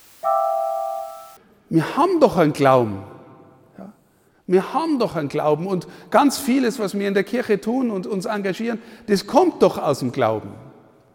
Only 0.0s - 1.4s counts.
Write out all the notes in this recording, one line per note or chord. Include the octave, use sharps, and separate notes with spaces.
E5 F5 G5 D6 E6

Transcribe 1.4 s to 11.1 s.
wir haben doch einen Glauben. Ja, wir haben doch einen Glauben. Und ganz vieles, was wir in der Kirche tun und uns engagieren, das kommt doch aus dem Glauben.